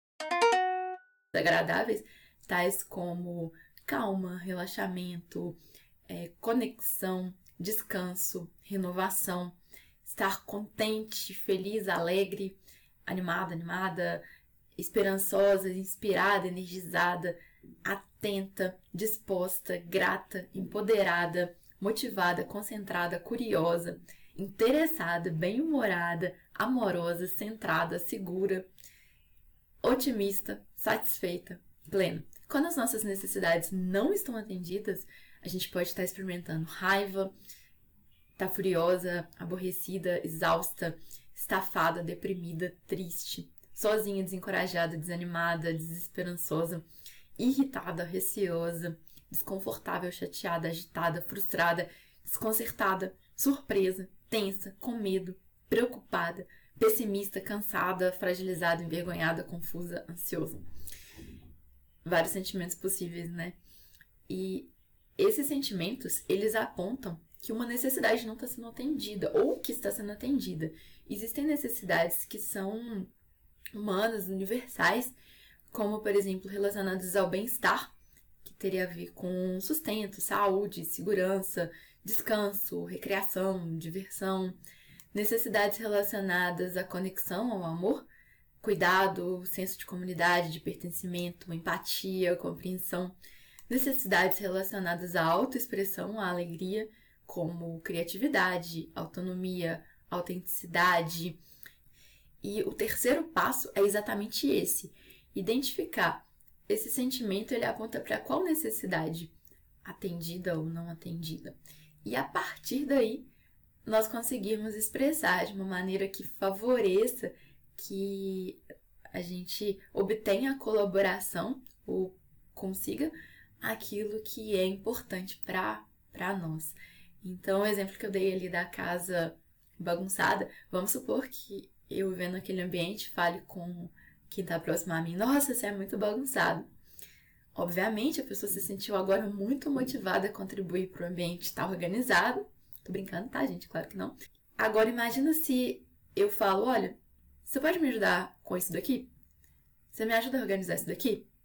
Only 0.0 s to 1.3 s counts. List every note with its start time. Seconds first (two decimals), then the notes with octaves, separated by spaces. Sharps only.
0.20 D#4
0.31 F4
0.41 A#4
0.52 F#4